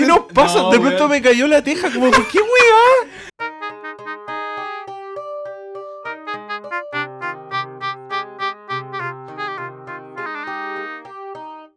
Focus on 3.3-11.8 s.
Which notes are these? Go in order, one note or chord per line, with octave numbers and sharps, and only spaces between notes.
D#4 A#4
G#4
G#3
D#4
G#3
D#4
D#4 G#4
G4
G4
D5
G4
D5
D#4 A#4
G#4
G#3
G#4
D5
F4
C3 D4
D#3 F4
C3 G4
C3 G4
G#3 G4
G#3 G4
C3 G4
G4
C3 F4
D#3
G#4
G4
C3 F4
D#3 F4
G#3 F4
D#4
D4
D#4 G4
A#3
G4
D#4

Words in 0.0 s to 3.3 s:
¿Qué nos pasa? No, de pronto weón. me cayó la teja. Como, ¿por qué weá?